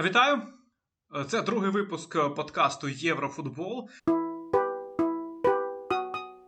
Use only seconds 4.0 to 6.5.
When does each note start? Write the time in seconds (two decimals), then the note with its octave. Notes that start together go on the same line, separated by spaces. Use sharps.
4.08 E4
4.53 G4 B4
4.99 E4
5.44 G4 B4
5.90 F#4 D#6
6.14 D#6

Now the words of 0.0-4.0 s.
Вітаю! Це другий випуск подкасту Єврофутбол.